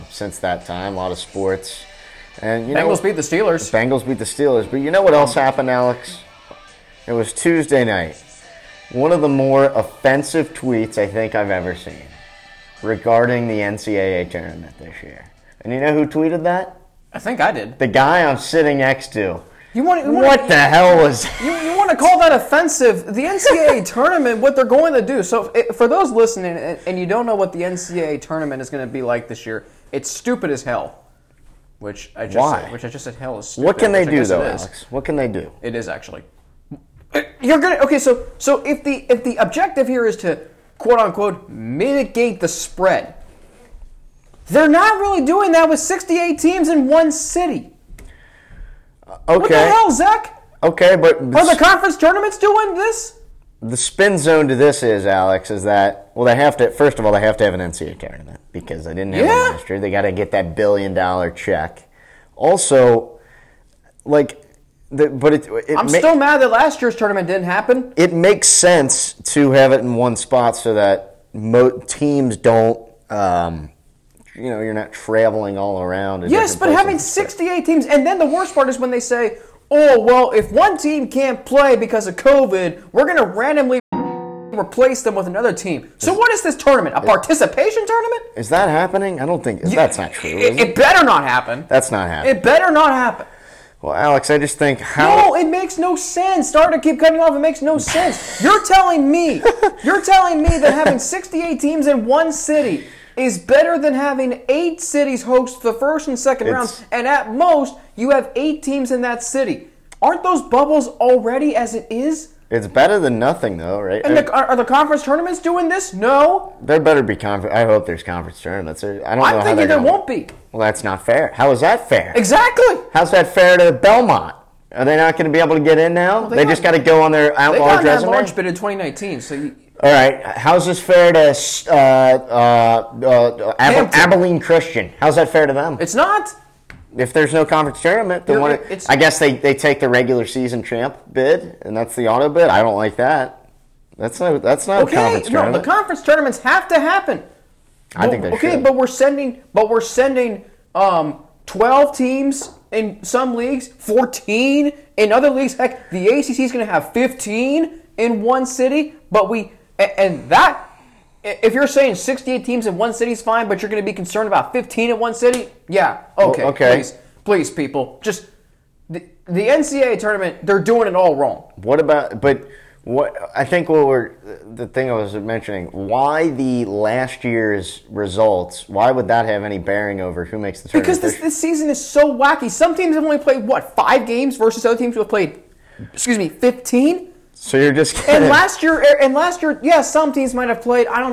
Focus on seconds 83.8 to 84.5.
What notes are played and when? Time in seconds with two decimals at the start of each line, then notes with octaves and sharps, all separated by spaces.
83.92 F3 A#5
83.97 B3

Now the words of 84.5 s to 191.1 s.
replace them with another team." So what is this tournament? A participation tournament? Is that happening? I don't think that's not true. It? it better not happen. That's not happening. It better not happen. well, Alex, I just think how. No, it makes no sense. Sorry to keep cutting off. It makes no sense. You're telling me, you're telling me that having 68 teams in one city is better than having eight cities host the first and second It's- rounds, and at most you have eight teams in that city. Aren't those bubbles already as it is? It's better than nothing, though, right? And the, are, are the conference tournaments doing this? No. there better be conference. I hope there's conference tournaments. I don't know I'm thinking there won't be. Well, that's not fair. How is that fair? Exactly. How's that fair to Belmont? Are they not going to be able to get in now? they they got- just got to go on their They out got large resume. large bid in 2019, so you, All right. How's this fair to uh, uh, uh, Ab- Abilene Christian? How's that fair to them? it's not. If there's no conference tournament, then what? it's- I guess they, they take the regular season champ bid, and that's the auto bid. I don't like that. That's not that's not a Okay, conference no, tournament. the conference tournaments have to happen. I think they okay, should. but we're sending, but we're sending um, twelve teams in some leagues, fourteen in other leagues. Heck, the ACC is going to have fifteen in one city. But we a- and that if you're saying sixty-eight teams in one city is fine, but you're going to be concerned about fifteen in one city, yeah, okay, okay. please, please, people, just the, the NCAA tournament, they're doing it all wrong. What about? But what I think what we're the thing I was mentioning. Why the last year's results? Why would that have any bearing over who makes the tournament? Because this, this this season is so wacky. Some teams have only played what five games versus other teams who have played, excuse me, fifteen. So you're just And last year, er, and last year, yeah, some teams might have played I don't